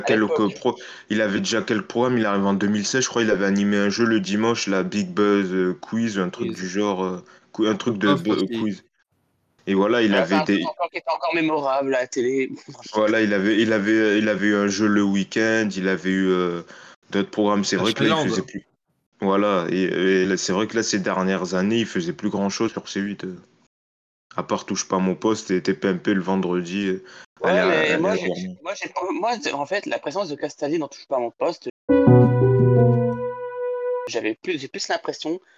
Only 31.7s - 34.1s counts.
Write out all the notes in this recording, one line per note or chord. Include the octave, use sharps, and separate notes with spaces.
C#4 B4
B2
B2
G4
B2
A#3